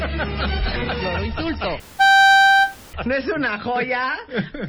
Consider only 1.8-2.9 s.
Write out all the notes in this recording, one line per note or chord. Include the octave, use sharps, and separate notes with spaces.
G5